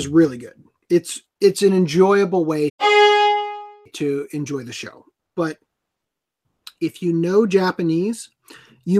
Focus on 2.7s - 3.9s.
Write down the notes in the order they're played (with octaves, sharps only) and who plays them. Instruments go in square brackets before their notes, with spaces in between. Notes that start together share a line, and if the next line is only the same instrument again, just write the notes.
[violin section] G#4